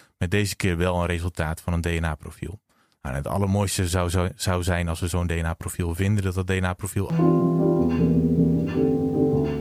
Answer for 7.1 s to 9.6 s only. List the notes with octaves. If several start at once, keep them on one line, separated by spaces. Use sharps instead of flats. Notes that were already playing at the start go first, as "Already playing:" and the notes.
Already playing: E3
G3 C4 F4
E3
G3 C4 F4
E2
C3 E3 G3 A#3
E2
C3 E3 G3 A#3
G2
D3 A3 C4 G4
G2
D3 A3 C4 G4
D2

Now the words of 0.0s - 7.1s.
Met deze keer wel een resultaat van een DNA-profiel. Nou, het allermooiste zou, zou, zou zijn als we zo'n DNA-profiel vinden, dat dat DNA-profiel